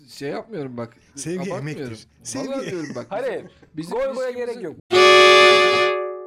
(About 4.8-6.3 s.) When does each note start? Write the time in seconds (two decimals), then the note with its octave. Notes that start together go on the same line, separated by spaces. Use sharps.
4.93 F#4 G#4 D5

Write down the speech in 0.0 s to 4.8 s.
Şey yapmıyorum bak. Sevgi emektir. Sevgi- Vallahi diyorum bak. Hayır, Bizim gol goya gerek yok.